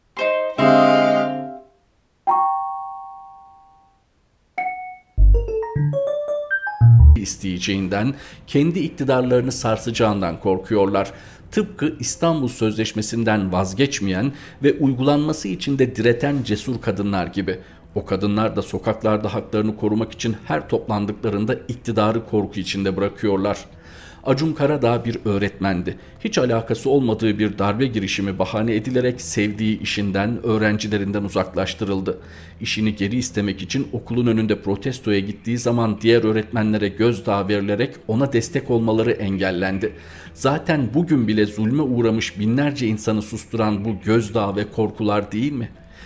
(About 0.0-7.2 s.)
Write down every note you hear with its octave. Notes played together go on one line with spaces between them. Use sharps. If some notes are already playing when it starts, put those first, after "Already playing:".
D#4 C5 C6
D3 G#3 C4 G4 E5 F5 C6
G5 A#5 C#6
F#5 C#7
G1
A#4
A4
A#5
D3
C#5
D5
D5
G6
G#5
A#2
D2